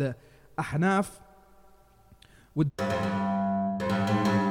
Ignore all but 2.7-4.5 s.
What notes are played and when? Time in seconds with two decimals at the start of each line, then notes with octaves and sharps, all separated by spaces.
2.79 G2
2.90 F2
3.03 G2
3.80 F2
3.89 G2
4.07 G#2
4.25 G2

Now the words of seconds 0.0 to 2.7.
the ahnaf, with